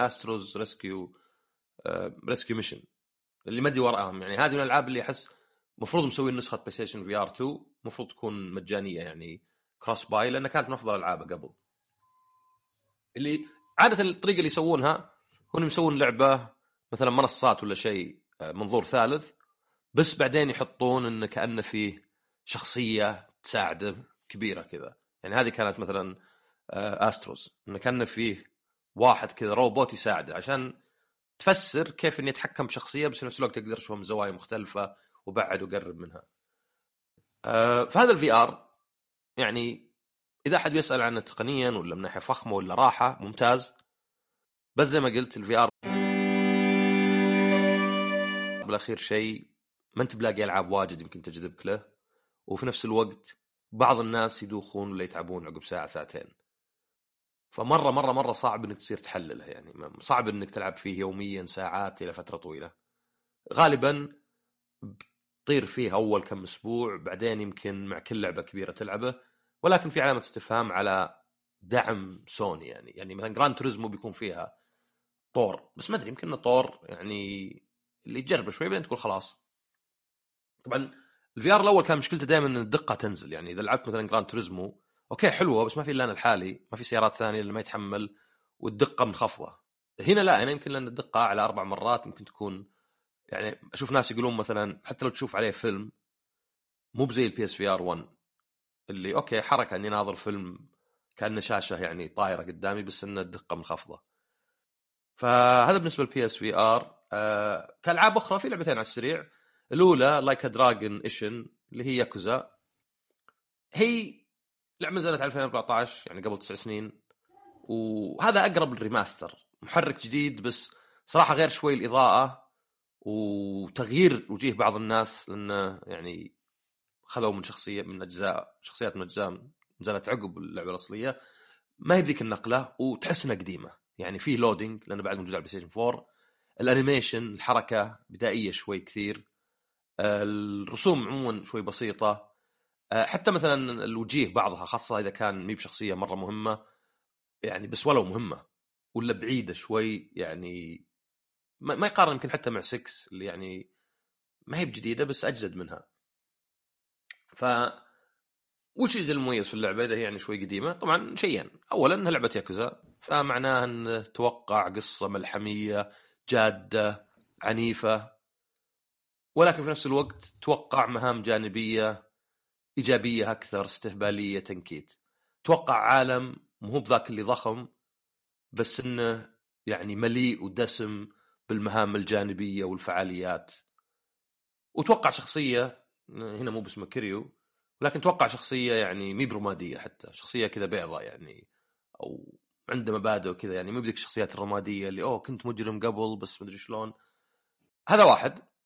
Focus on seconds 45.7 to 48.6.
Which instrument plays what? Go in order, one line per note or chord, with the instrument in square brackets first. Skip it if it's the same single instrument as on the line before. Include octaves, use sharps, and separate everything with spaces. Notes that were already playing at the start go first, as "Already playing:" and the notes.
[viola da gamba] G3 B3 D4
[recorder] D5